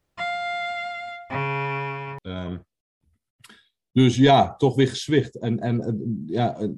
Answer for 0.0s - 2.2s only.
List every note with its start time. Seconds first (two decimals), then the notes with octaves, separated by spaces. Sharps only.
0.18 F5
1.30 C#3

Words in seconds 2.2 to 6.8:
Um, dus ja, toch weer gezwicht. En, en ja,